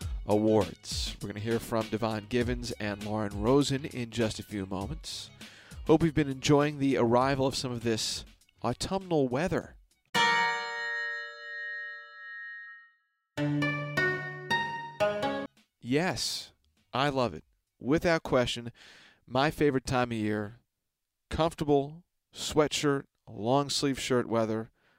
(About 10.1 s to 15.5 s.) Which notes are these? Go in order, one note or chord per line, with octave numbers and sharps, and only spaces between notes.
A#4 D5 F#5 E6 G#6 A#6
D3
D5
F#4
A#5
G#3
C#4